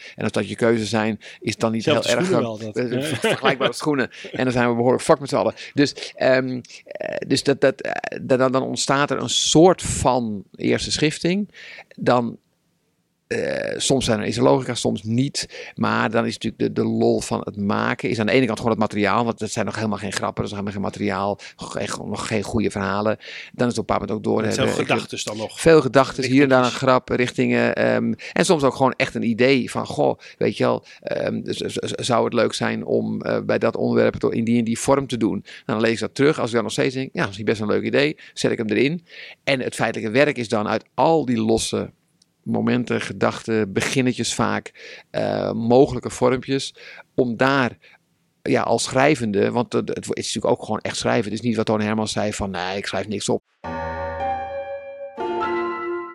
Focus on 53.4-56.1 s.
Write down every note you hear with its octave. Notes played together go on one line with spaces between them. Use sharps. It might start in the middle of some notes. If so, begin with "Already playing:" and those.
E2 C#5
G5
A#3 F4 A5
F4 E6 F6 B6